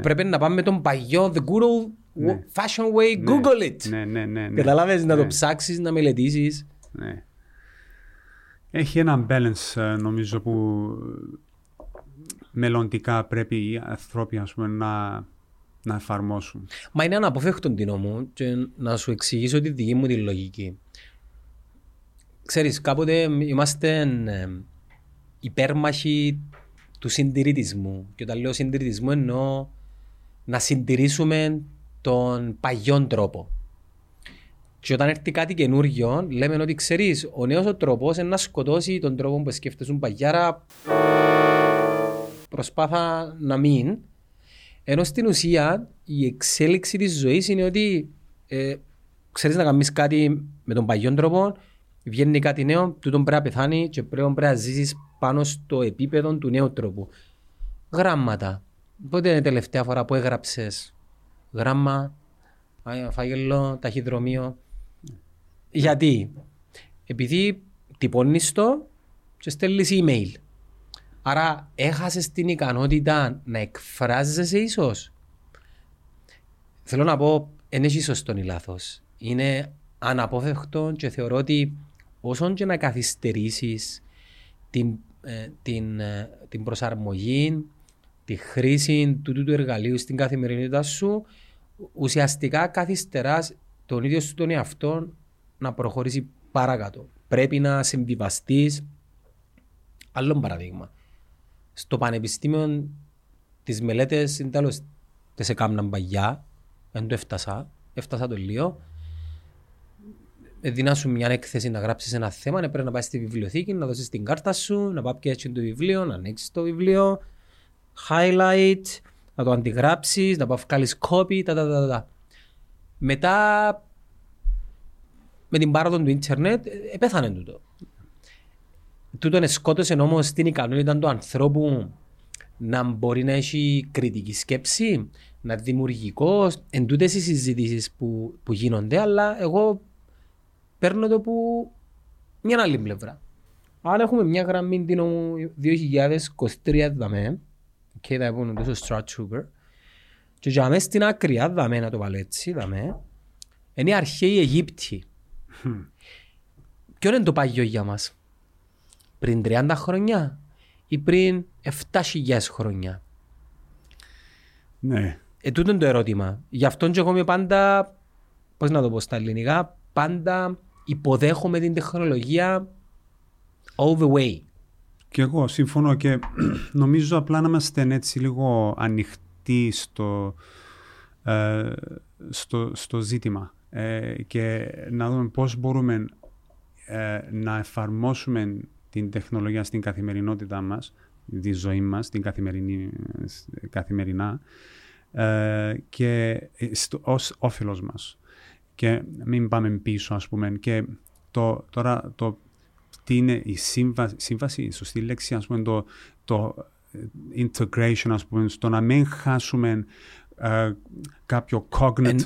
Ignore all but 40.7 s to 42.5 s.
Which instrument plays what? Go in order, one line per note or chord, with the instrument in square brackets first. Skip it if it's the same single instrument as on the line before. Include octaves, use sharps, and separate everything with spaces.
[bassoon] A2 [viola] D#3 D5 [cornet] F#4